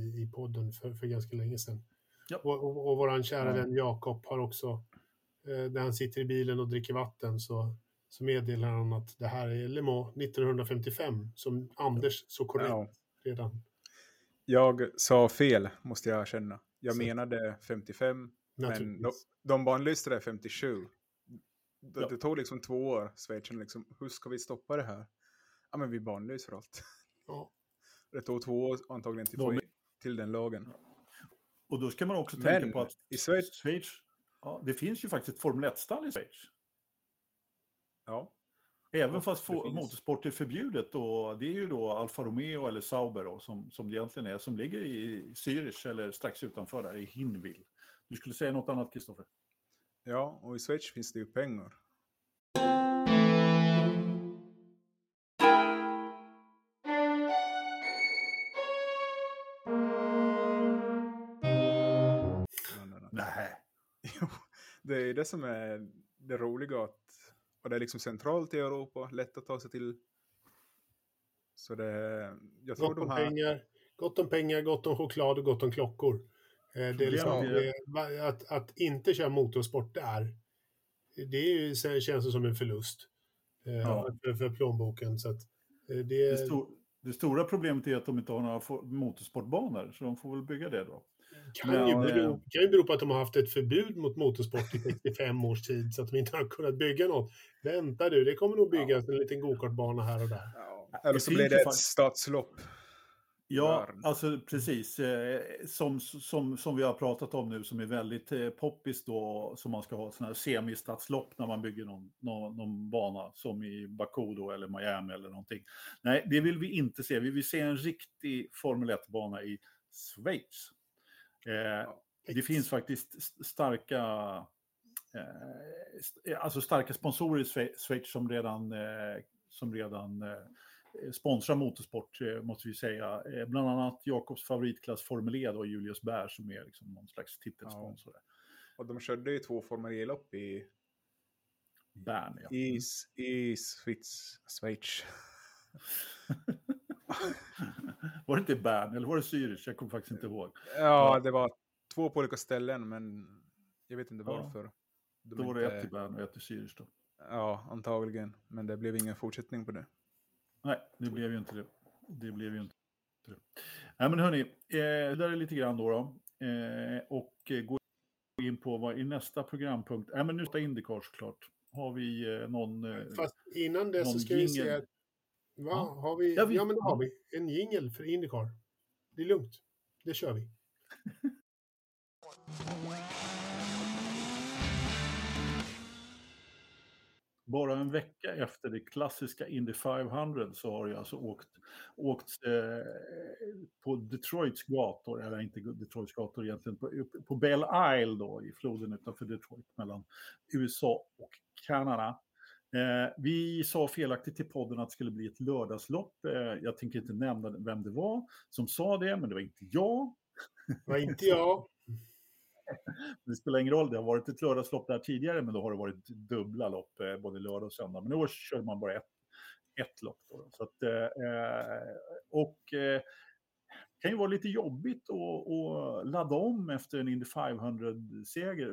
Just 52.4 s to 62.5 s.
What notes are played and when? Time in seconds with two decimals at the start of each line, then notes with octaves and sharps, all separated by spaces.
52.55 C4 F4
53.06 E3 A3 B4
53.73 F3
55.39 A3 E4 G#4 A#4 G5
56.86 D4
57.29 F#5
57.84 C#7
58.55 C#5
59.66 G#3 A#3
61.43 C3 D#4
62.22 F#2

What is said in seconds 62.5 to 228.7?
Nej. Jo, det är det som är det roliga. Att, och det är liksom centralt i Europa, lätt att ta sig till. Så det jag tror gott de här... pengar, gott om pengar, gott om choklad och gott om klockor. Eh, det är liksom, det, att, att inte köra motorsport där, det är ju, känns som en förlust eh, ja. för, för plånboken. Så att eh, det, det, stod, det stora problemet är att de inte har några motorsportbanor, så de får väl bygga det då. Kan, Men, ju bero, kan ju bero på att de har haft ett förbud mot motorsport i 65 års tid, så att de inte har kunnat bygga något. Vänta du, det kommer nog byggas ja. en liten gokartbana här och där. Ja. Eller så blir det ett stadslopp. Ja, alltså precis. Eh, som, som, som vi har pratat om nu som är väldigt eh, poppis då, som man ska ha sådana här semistadslopp när man bygger någon, någon, någon, bana, som i Baku då, eller Miami eller någonting. Nej, det vill vi inte se. Vi vill se en riktig Formel 1-bana i Schweiz. Eh, det finns faktiskt starka eh, alltså starka sponsorer i Schweiz som redan, eh, som redan eh, sponsrar motorsport, eh, måste vi säga. Eh, bland annat Jakobs favoritklass Formel E, då, Julius Bär, som är liksom någon slags titelsponsor. Ja. Och de körde ju två Formel E-lopp i... Bern, ja. I, i Schweiz. Schweiz. var det inte Bern, eller var det Zürich? Jag kommer faktiskt inte ihåg. Ja, det var två på olika ställen, men jag vet inte varför. Ja. De då var det ett i Bern och ett i Zürich då. Ja, antagligen. Men det blev ingen fortsättning på det. Nej, det blev ju inte det. Det blev ju inte det. Nej, men hörni, eh, det där är lite grann då. då. Eh, och eh, gå in på vad i nästa programpunkt. Nej, men nu ska Indycar såklart. Har vi eh, någon... Eh, Fast innan det så ska jingle. vi se. Va? Ja. Har vi, ja, vi, ja, men då har vi en jingel för Indycar. Det är lugnt. Det kör vi. bara en vecka efter det klassiska Indy 500 så har jag alltså åkt, åkt eh, på Detroits gator, eller inte Detroits gator egentligen, på, på Belle Isle då i floden utanför Detroit mellan USA och Kanada. Eh, vi sa felaktigt till podden att det skulle bli ett lördagslopp. Eh, jag tänker inte nämna vem det var som sa det, men det var inte jag. Det var inte jag. det spelar ingen roll, det har varit ett lördagslopp där tidigare, men då har det varit dubbla lopp, eh, både lördag och söndag. Men i år körde man bara ett, ett lopp. Då. Så att, eh, eh och eh, det kan ju vara lite jobbigt att, ladda om efter en Indy 500-seger.